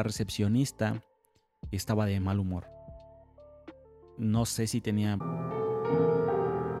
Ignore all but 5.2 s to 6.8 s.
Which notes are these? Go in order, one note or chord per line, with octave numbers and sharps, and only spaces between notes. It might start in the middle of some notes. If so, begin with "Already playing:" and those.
Already playing: E1 E2 C3 D6
E1 A4
A#4
E2 C3 A4
E1 G4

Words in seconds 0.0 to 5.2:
recepcionista estaba de mal humor. No sé si tenía